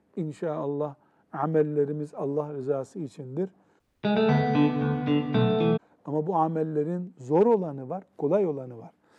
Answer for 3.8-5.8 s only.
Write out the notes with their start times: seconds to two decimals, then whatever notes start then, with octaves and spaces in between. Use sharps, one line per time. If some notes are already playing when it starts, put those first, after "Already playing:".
4.05 G#3
4.17 A3
4.29 D2 B3
4.55 D3
4.81 D2
5.07 D3
5.34 B1 A3
5.60 E3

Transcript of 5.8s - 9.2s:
Ama bu amellerin zor olanı var, kolay olanı var.